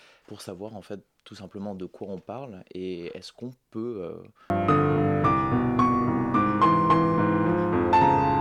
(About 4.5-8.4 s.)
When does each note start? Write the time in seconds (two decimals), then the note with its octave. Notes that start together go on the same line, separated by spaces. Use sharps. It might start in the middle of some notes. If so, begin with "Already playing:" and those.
Already playing: G2 F3
4.68 D3 D#6
4.96 G2
5.24 C2 D6
5.51 B2
5.79 B2 C#6
6.07 C2
6.34 G#2 D6
6.61 E3 C6
6.90 E3 C6
7.18 G#2
7.46 F3
7.73 F2
7.93 A5
8.01 C#3 A#5